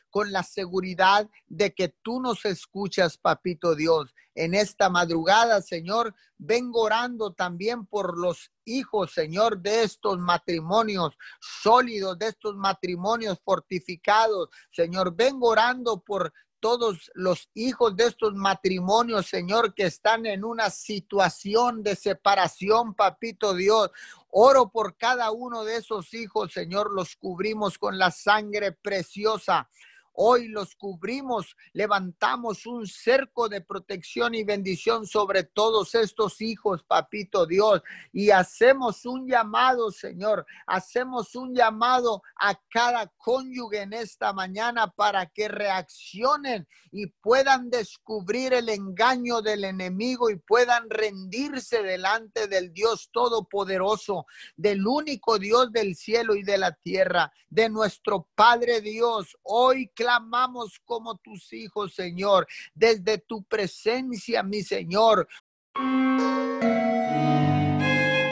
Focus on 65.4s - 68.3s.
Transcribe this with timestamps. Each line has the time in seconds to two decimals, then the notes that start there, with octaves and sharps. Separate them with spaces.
65.76 C4 C#6
66.18 A#4 C#5
66.62 A#3 E5 F#5
67.06 D3 B3 D#4
67.43 G2
67.81 C5 G#5